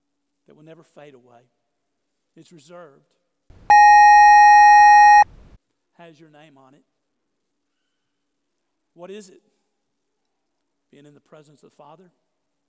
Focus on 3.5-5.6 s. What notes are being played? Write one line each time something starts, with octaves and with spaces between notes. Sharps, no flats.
G#5 A#6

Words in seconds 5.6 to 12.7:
has your name on it. What is it? Being in the presence of the Father.